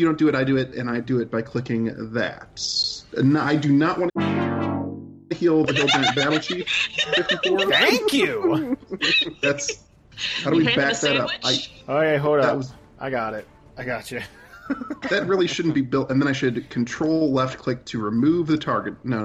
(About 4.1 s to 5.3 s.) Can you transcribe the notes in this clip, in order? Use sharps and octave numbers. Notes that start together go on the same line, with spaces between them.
G2 D3 G3 A#3 C#4 E4
F4
E4